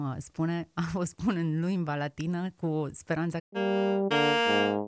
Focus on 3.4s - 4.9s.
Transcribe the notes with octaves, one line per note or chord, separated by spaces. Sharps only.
G3 A#3
D3 A#3
G#2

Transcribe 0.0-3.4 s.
uh, spune, o spun în limba latină, cu speranța